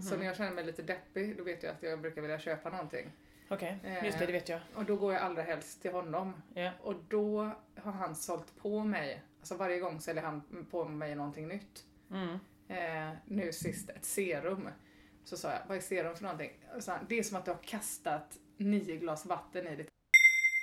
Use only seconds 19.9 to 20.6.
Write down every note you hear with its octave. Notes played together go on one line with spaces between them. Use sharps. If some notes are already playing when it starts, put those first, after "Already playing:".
C7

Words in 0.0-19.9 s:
Så när jag känner mig lite deppig, då vet jag att jag brukar vilja köpa någonting. Okej, Eh. just det, det vet jag. Och då går jag allra helst till honom. Ja. Och då har han sålt på mig, alltså varje gång säljer han på mig någonting nytt. Mm. Eh, nu sist ett serum. Så sa jag, vad är serum för någonting? Och så han, det är som att du har kastat nio glas vatten i ditt